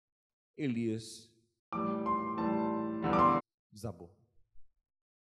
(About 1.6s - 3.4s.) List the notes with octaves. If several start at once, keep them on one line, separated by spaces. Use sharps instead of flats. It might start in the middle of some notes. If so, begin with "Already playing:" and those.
A2 E3 G3 D6
C6
A2 E3 G3 A5
E2 D3 G3
D6
C6